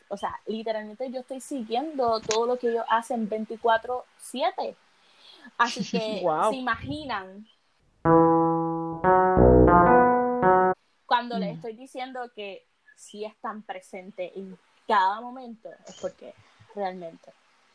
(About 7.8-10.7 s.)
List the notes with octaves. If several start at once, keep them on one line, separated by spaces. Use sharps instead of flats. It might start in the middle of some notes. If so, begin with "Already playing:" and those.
E3
F#3
B1
F3
B3
F#3